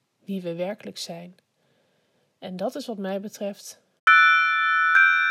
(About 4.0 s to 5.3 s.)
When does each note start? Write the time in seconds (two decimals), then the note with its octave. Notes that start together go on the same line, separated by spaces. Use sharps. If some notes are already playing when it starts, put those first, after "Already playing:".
4.07 E6 F#6 A6 D7
4.95 G6 D7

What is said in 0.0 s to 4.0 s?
wie we werkelijk zijn. En dat is wat mij betreft